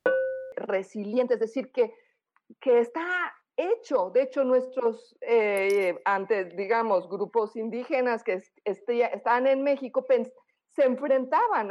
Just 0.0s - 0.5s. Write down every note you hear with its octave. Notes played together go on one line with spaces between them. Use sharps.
C5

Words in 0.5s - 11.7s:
resiliente, es decir, que, que está hecho, de hecho nuestros, eh, antes, digamos, grupos indígenas que est- este- en México se enfrentaban